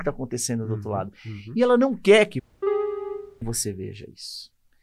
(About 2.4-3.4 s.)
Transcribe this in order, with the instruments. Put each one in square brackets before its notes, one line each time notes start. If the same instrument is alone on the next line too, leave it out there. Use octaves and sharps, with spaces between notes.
[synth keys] G4 G#4